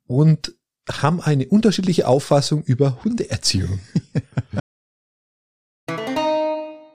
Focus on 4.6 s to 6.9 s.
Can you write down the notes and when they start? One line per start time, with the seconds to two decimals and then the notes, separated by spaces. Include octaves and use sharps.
5.88 E3
5.98 A3
6.07 C4
6.16 D#4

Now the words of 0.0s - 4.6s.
und haben eine unterschiedliche Auffassung über Hundeerziehung.